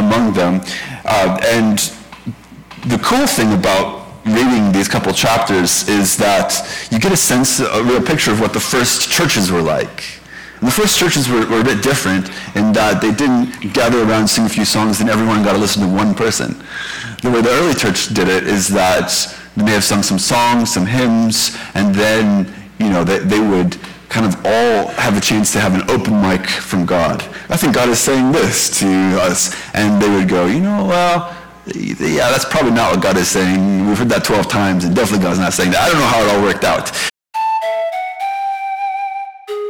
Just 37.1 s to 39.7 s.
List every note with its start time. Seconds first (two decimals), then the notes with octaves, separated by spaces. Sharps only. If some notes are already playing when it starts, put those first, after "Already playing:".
37.34 A5
37.62 E5
37.92 F#5
38.20 G5
39.48 G#4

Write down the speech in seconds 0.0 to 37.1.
among them. Uh, and the cool thing about reading these couple chapters is that you get a sense, a real picture of what the first churches were like. The first churches were, were a bit different in that they didn't gather around, sing a few songs, and everyone got to listen to one person. The way the early church did it is that they may have sung some songs, some hymns, and then, you know, they, they would kind of all have a chance to have an open mic from God. I think God is saying this to us. And they would go, you know, well, yeah, that's probably not what God is saying. We've heard that 12 times, and definitely God's not saying that. I don't know how it all worked out,